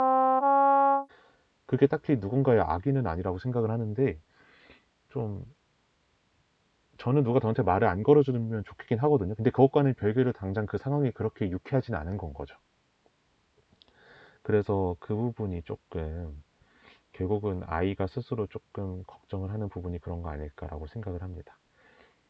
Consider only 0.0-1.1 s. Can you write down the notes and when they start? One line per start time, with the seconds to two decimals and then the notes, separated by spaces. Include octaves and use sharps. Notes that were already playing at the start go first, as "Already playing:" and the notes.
Already playing: C4
0.41 C#4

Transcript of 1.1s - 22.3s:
그게 딱히 누군가의 악의는 아니라고 생각을 하는데 좀 저는 누가 저한테 말을 안 걸어주면 좋겠긴 하거든요. 근데 그것과는 별개로 당장 그 상황이 그렇게 유쾌하진 않은 건 거죠. 그래서 그 부분이 조금 결국은 아이가 스스로 조금 걱정을 하는 부분이 그런 거 아닐까라고 생각을 합니다.